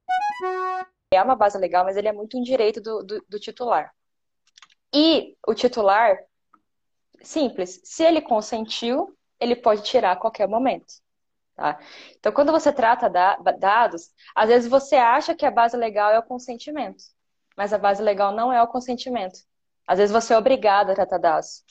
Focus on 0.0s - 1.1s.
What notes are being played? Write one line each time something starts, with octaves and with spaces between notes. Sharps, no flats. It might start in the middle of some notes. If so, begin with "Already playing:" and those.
F#5
G#5
B5
F#4